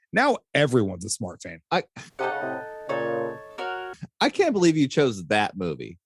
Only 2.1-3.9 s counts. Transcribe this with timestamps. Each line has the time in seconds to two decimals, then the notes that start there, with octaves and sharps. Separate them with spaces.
2.19 C3 D#4 A4 D#5 F#5
2.31 C#3
2.42 A2 C3
2.88 A#2 C#3 D#4 A4 C#5
3.58 F#4 A#4 C#5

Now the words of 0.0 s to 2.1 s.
now everyone's a smart fan. I